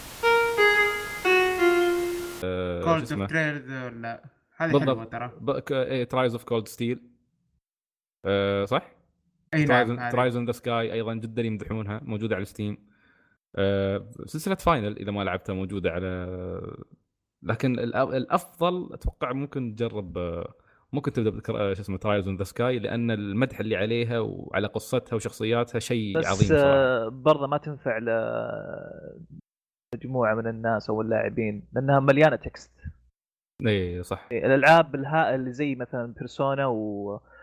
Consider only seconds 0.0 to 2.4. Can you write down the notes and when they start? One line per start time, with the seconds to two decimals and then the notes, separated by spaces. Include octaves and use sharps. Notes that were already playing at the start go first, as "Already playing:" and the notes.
0.23 A#4
0.57 G#4
1.25 F#4
1.59 F4